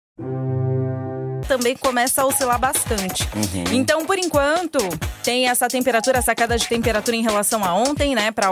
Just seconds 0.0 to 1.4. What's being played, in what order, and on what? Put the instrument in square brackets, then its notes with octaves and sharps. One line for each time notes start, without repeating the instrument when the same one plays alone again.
[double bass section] C3 [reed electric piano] E4
[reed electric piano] G#2
C4
E4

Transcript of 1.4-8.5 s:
também começa a oscilar bastante. Uhum. Então, por enquanto, tem essa temperatura, essa queda de temperatura em relação a ontem, né, Pra